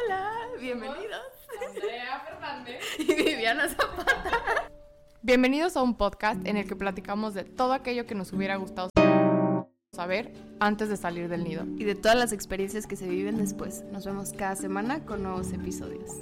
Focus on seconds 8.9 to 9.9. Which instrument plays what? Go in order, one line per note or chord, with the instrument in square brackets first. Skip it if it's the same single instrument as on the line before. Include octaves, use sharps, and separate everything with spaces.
[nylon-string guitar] C3 F#3 G3 D#4 E4 D#5